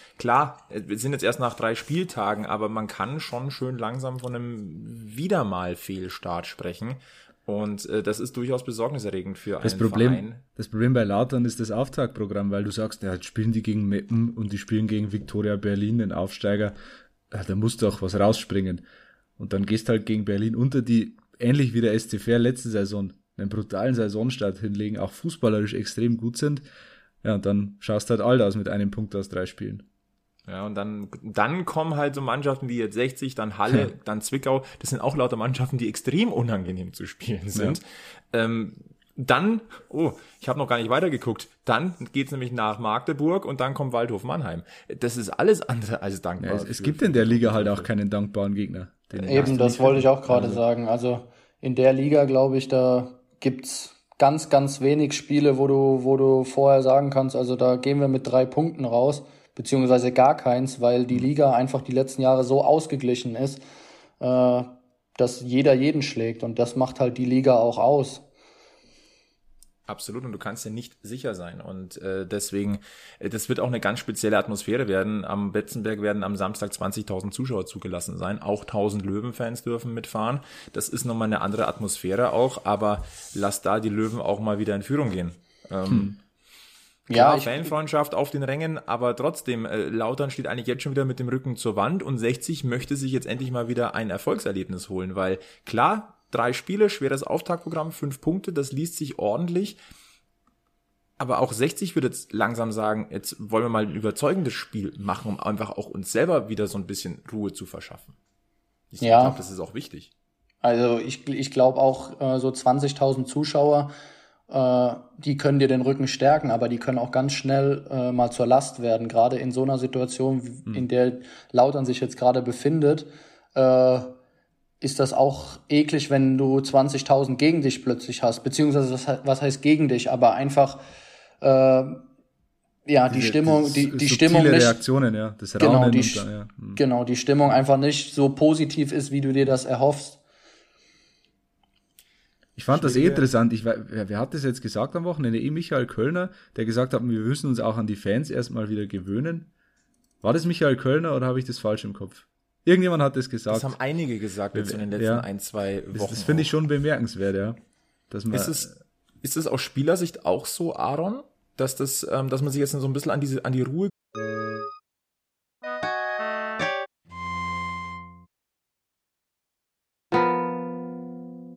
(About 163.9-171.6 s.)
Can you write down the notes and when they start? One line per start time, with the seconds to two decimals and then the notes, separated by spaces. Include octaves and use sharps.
164.15 A2 G#4 C#5 D#6
165.64 B3 D#5
165.83 F#4 G#5
166.19 A3
166.59 G4 C#5 D5
167.09 F2 C6
170.12 F3 B3 A#4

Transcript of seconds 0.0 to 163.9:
klar, wir sind jetzt erst nach drei Spieltagen, aber man kann schon schön langsam von einem wieder mal Fehlstart sprechen. Und äh, das ist durchaus besorgniserregend für das einen Problem, Verein. Das Problem bei Lautern ist das Auftaktprogramm, weil du sagst, ja, jetzt spielen die gegen Meppen und die spielen gegen Viktoria Berlin, den Aufsteiger da muss doch was rausspringen. Und dann gehst halt gegen Berlin unter, die ähnlich wie der SCFR letzte Saison einen brutalen Saisonstart hinlegen, auch fußballerisch extrem gut sind. Ja, und dann schaust halt alt aus mit einem Punkt aus drei Spielen. Ja, und dann, dann kommen halt so Mannschaften wie jetzt 60, dann Halle, ja. dann Zwickau. Das sind auch lauter Mannschaften, die extrem unangenehm zu spielen sind. Ja. Ähm, dann, oh, ich habe noch gar nicht weitergeguckt. Dann geht's nämlich nach Magdeburg und dann kommt Waldhof Mannheim. Das ist alles andere als dankbar. Ja, es, es gibt in der Liga halt auch keinen dankbaren Gegner. Eben, das wollte ich auch gerade also. sagen. Also in der Liga, glaube ich, da gibt's ganz, ganz wenig Spiele, wo du, wo du vorher sagen kannst, also da gehen wir mit drei Punkten raus, beziehungsweise gar keins, weil die Liga einfach die letzten Jahre so ausgeglichen ist, äh, dass jeder jeden schlägt und das macht halt die Liga auch aus. Absolut, und du kannst ja nicht sicher sein. Und äh, deswegen, äh, das wird auch eine ganz spezielle Atmosphäre werden. Am Betzenberg werden am Samstag 20.000 Zuschauer zugelassen sein. Auch 1.000 Löwenfans dürfen mitfahren. Das ist nochmal eine andere Atmosphäre auch, aber lass da die Löwen auch mal wieder in Führung gehen. Ähm, hm. Ja, Klar, Fanfreundschaft auf den Rängen, aber trotzdem, äh, Lautern steht eigentlich jetzt schon wieder mit dem Rücken zur Wand und 60 möchte sich jetzt endlich mal wieder ein Erfolgserlebnis holen, weil klar, Drei Spiele, schweres Auftaktprogramm, fünf Punkte, das liest sich ordentlich. Aber auch 60 würde jetzt langsam sagen, jetzt wollen wir mal ein überzeugendes Spiel machen, um einfach auch uns selber wieder so ein bisschen Ruhe zu verschaffen. Ich ja. glaube, das ist auch wichtig. Also ich, ich glaube auch äh, so 20.000 Zuschauer, äh, die können dir den Rücken stärken, aber die können auch ganz schnell äh, mal zur Last werden. Gerade in so einer Situation, hm. in der Lautern sich jetzt gerade befindet, äh, ist das auch eklig, wenn du 20.000 gegen dich plötzlich hast, beziehungsweise was, was heißt gegen dich, aber einfach äh, ja die, die Stimmung, die, die Stimmung nicht, Reaktionen, ja, das genau die, dann, ja. Hm. genau die Stimmung einfach nicht so positiv ist, wie du dir das erhoffst. Ich fand das eh interessant. Ich, wer, wer hat das jetzt gesagt am Wochenende? Eh Michael Kölner, der gesagt hat, wir müssen uns auch an die Fans erstmal wieder gewöhnen. War das Michael Kölner oder habe ich das falsch im Kopf? Irgendjemand hat das gesagt. Das haben einige gesagt jetzt in den letzten ja, ein, zwei Wochen. Das, das finde ich schon bemerkenswert, ja. Dass man, ist, es, ist es aus Spielersicht auch so, Aaron? Dass, das, ähm, dass man sich jetzt so ein bisschen an, diese, an die Ruhe